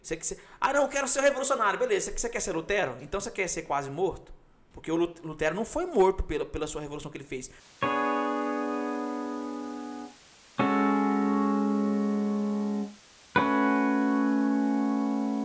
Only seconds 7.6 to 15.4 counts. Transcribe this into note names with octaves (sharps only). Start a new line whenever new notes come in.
B3 D4 G#4 C#5
G#3 C#4 F#4 A4
A3 C#4 F#4 B4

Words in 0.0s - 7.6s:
Você, você, ah, não, eu quero ser revolucionário. Beleza, você, você quer ser Lutero? Então você quer ser quase morto? Porque o Lutero não foi morto pela, pela sua revolução que ele fez.